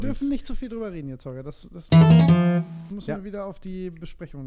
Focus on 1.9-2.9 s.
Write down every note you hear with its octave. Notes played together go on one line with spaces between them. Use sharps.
E3
A4
A#3
C#4
F3